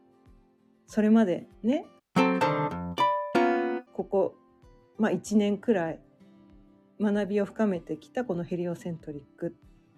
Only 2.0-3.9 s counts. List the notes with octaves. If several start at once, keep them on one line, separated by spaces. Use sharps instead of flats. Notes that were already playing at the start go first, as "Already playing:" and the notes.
F#3 C4 A4
C2 D3 D#3 C5 A5
F2
D5 B5
A#3 B3 C#4 F4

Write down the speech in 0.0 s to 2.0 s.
それまでね、